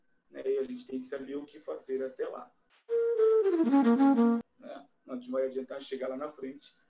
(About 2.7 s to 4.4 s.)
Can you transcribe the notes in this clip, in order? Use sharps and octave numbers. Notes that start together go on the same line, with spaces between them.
A#4
A4
G4
F4
E4
A#3
C#4
A#3
C#4
A#3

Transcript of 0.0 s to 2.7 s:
né? e a gente tem que saber o que fazer até lá.